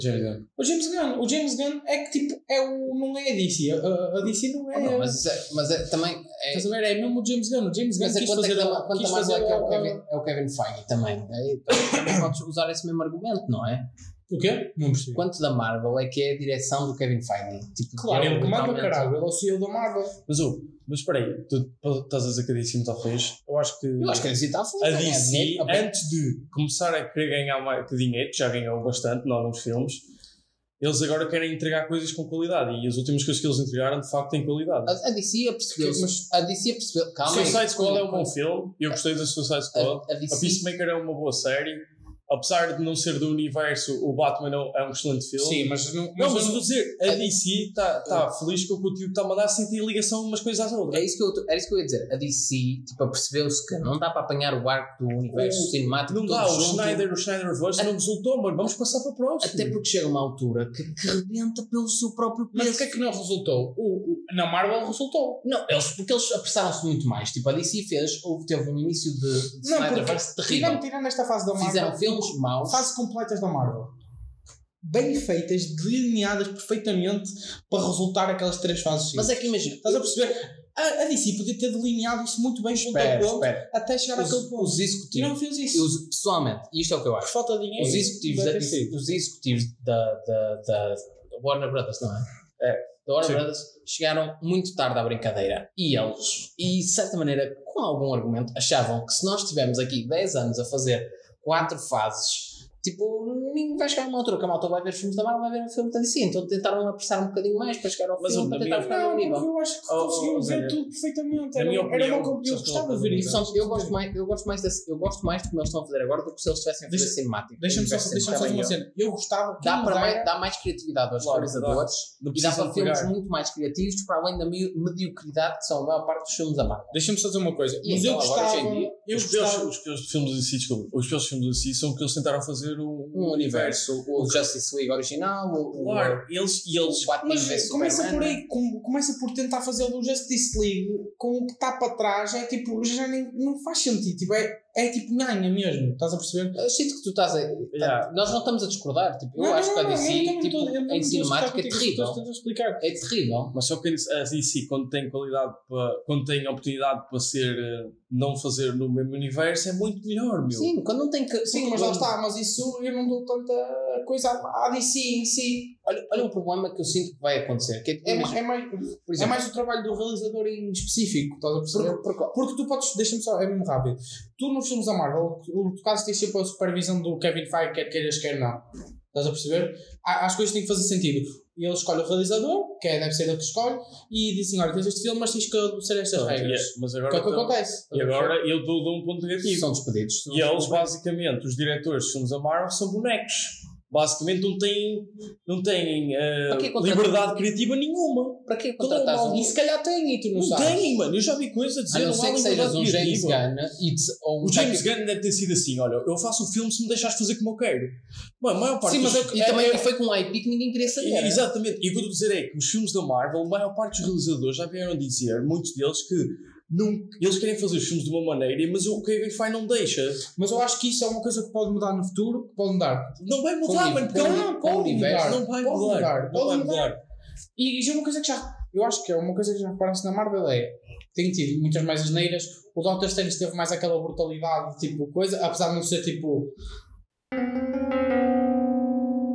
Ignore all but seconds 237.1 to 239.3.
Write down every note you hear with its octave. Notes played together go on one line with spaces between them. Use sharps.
C4
B3
C4
C#4
C4
B3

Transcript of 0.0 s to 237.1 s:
James Gunn. O James Gunn. O James Gunn é que tipo, é o, não é a DC. A, a DC não é. Oh, não, mas, é, mas é, também. É, Estás a ver? É mesmo o James Gunn. O James Gunn mas é quis fazer. É quanto quis fazer é, é, o Kevin, é o Kevin Feige também. É, também podes usar esse mesmo argumento, não é? O quê? Não percebi. Quanto da Marvel é que é a direção do Kevin Feige? Tipo, claro, ele comanda caralho, ele é o CEO da Marvel. Mas o. Mas espera aí, tu estás a dizer que a DC não está feliz? Eu acho que. Eu acho que a DC está feliz. A DC, antes de começar a querer ganhar mais dinheiro, que já ganhou bastante em alguns filmes, eles agora querem entregar coisas com qualidade e as últimas coisas que eles entregaram de facto têm qualidade. A, a DC percebeu, mas a DC percebeu. Calma, Suicide Squad é um bom filme, eu gostei da Suicide Squad. A, a, DC, a Peacemaker é uma boa série. Apesar de não ser do universo, o Batman é um excelente filme. Sim, mas não. Não, mas eu estou a dizer, a DC está tá feliz com o que o tipo está a mandar sem ter ligação umas coisas às outras. É isso que eu, era isso que eu ia dizer. A DC, tipo, percebeu-se que não dá para apanhar o arco do universo O- cinemático. Não dá, o junto. Schneider, o Schneiderverse não resultou, mas vamos passar para o próximo. Até porque chega uma altura que, que rebenta pelo seu próprio Mas peso. porquê que não resultou? O, o- na Marvel resultou. Não, eles, porque eles apressaram-se muito mais. Tipo, a DC fez, houve, teve um início de, de Não, Snyderverse terrível. tirando, tirando esta fase da Marvel. Fizeram filmes maus. Fases completas da Marvel. Bem feitas, delineadas perfeitamente para resultar aquelas três fases. Mas é que imagina. Estás a perceber? A, a DC podia ter delineado isso muito bem, ponto a Espera, ponto, espera. até chegar Os, àquele ponto. os E executivos. não fez e isso. os- pessoalmente, e isto é o que eu Por acho. falta de dinheiro. Os executivos, da, os executivos da, da, da Warner Brothers, não é? É. Da Warner Sim. Brothers chegaram muito tarde à brincadeira. E eles, e de certa maneira, com algum argumento, achavam que se nós estivermos aqui 10 anos a fazer quatro fases, tipo, ninguém vai chegar a uma altura que a malta vai ver os filmes da Marvel, vai ver o filme da DC. Então tentaram apressar um bocadinho mais para chegar ao Mas, filme, para tentar ficar no Não, nível. porque eu acho que Oh, oh, conseguimos ver tudo perfeitamente. Era, minha era opinião, uma eu gostava de ver isso. Eu, gosto mais, eu, gosto mais desse, eu gosto mais de como eles estão a fazer agora do que se eles estivessem a fazer Deixa- cinemático. Deixa-me só, Universo deixa só fazer uma cena. Eu gostava que Dá, para mais, dá mais criatividade aos realizadores e dá para filmes muito mais criativos para além da mediocridade que são a maior parte dos filmes da Marvel. Deixa-me só dizer uma coisa. Mas eu então, gostava. os, piores, gostava. os piores filmes de si, desculpa, os piores filmes de si são que eles tentaram fazer um, Um universo, o Justice League original, o, Claro, eles, e o, eles o Batman Mas começa por aí, com- começa por tentar fazer o Justice League com o que está para trás, é tipo, já nem, não faz sentido, tipo, é, é tipo nhanha mesmo, estás a perceber? Eu sinto que tu estás a. Yeah. Nós não estamos a discordar. Tipo, eu Não, acho não, que a DC, não- não tipo, não em cinemática é discutir terrível. É terrível. Mas só que a DC, quando tem qualidade para, quando tem oportunidade para ser, eh, não fazer no mesmo universo, é muito melhor, meu. Sim, quando não tem que. Sim, mas lá está, mas isso eu não dou tanta coisa à DC em si. Olha, olha um problema que eu sinto que vai acontecer. Que é, É, imagina, é, mais, por é exemplo, mais o trabalho do realizador em específico, estás a perceber? porque, porque, Porque tu podes, deixa-me só, é mesmo rápido. Tu nos filmes da Marvel, o tu caso tens sempre a supervisão do Kevin Feige, quer queiras, quer não. Estás a perceber? As coisas têm que fazer sentido. E ele escolhe o realizador, que é, deve ser ele que escolhe, e diz assim: olha, tens este filme, mas tens que obedecer estas regras. é- mas Que é agora, o que então- acontece. e agora eu dou, dou um ponto negativo. são despedidos. E eles, basicamente, os diretores de filmes da Marvel são bonecos. Basicamente não têm, não têm contratar- liberdade criativa nenhuma. Para que Todo contratares mal- um E se calhar tem, e tu não, Não sabes. têm, mano. Eu já vi coisas a A dizer não não ser há que sejas um James. Gunn um O James Gunn deve ter sido assim, olha, eu faço o filme se me deixares fazer como eu quero. Mano, a maior parte Sim, mas dos- é que- E também foi com um IP que ninguém queria saber. É, Exatamente. E o que eu estou a dizer é que os filmes da Marvel, a maior parte dos realizadores já vieram dizer, muitos deles, que eles querem fazer os filmes de uma maneira, mas o Kevin Feige não deixa. Mas eu acho que isso é uma coisa que pode mudar no futuro, que pode mudar. Não vai mudar, mano. Não, pode mudar. Não vai Pode mudar. pode mudar. E isso é uma coisa que já. Eu acho que é uma coisa que já reparaste na Marvel é. Tem tido muitas mais asneiras. O Doctor Strange teve mais aquela brutalidade, tipo coisa, apesar de não ser tipo.